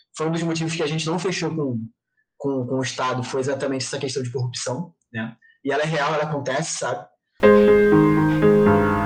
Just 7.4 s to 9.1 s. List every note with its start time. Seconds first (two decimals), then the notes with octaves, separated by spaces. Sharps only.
7.43 G#3 C5
7.68 G#3
7.92 D#3
8.17 D#3
8.42 G#3
8.66 G2